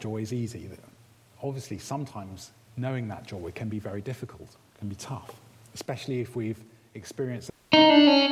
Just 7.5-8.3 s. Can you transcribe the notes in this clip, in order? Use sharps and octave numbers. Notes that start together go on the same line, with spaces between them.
D#4
D4
C#4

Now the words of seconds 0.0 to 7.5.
joy is easy. Obviously, sometimes knowing that joy can be very difficult, can be tough, especially if we've experienced